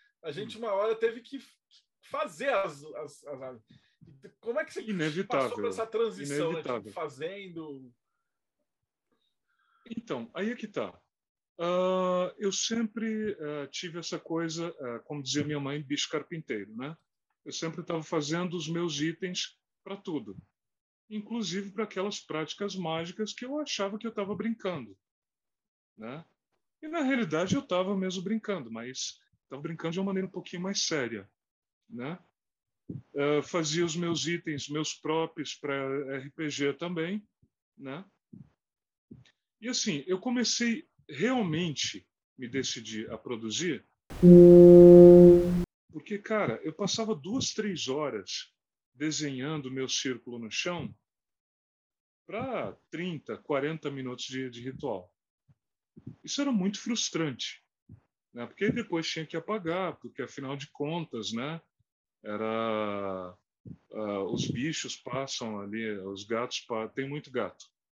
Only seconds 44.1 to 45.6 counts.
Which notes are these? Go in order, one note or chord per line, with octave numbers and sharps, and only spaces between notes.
F3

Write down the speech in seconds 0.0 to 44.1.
a Hum. gente uma hora teve que fazer as. as- as- como é que você Inevitável. passou por essa transição, né? Tipo, fazendo. Então, aí é que tá. Ah, eu sempre ah, tive essa coisa, ah, como dizia minha mãe, bicho carpinteiro, né? Eu sempre estava fazendo os meus itens para tudo, inclusive para aquelas práticas mágicas que eu achava que eu estava brincando, né? E na realidade eu estava mesmo brincando, mas estava brincando de uma maneira um pouquinho mais séria, né? Fazia os meus itens, meus próprios para RPG também, né? E assim, eu comecei realmente me decidir a produzir,